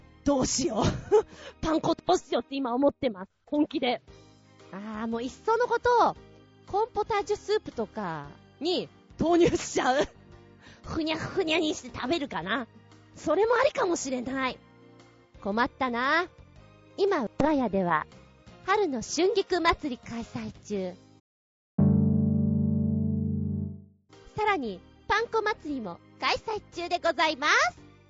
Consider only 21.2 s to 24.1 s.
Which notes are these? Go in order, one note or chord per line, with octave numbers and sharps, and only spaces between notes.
F#2 D3 G3 A3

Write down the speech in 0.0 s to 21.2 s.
どうしよう。パン粉どうしようって今思ってます。本気で。あー、もういっそのこと、コーンポタージュスープとかに投入しちゃう。ふにゃふにゃにして食べるかな。それもありかもしれない。困ったな。今、我が家では、春の春菊祭り開催中。